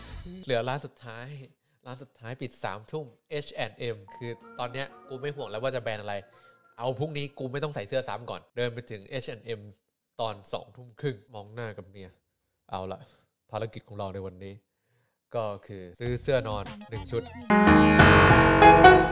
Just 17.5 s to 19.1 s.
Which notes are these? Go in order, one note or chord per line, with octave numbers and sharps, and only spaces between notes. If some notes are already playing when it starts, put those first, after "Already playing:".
Already playing: F#3 G#3
D#2
F#1
F#1
E3 G#4 G#5
F#4 F#5